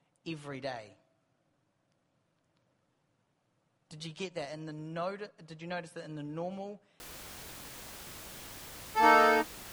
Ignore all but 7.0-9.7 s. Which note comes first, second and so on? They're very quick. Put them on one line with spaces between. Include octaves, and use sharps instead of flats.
A4 A#3 D#4